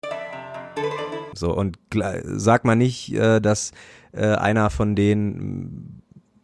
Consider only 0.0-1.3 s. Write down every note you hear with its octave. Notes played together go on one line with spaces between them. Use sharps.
D5
F2 E5
C3
F2
D3 A4
B4
C5
E2 D5
E4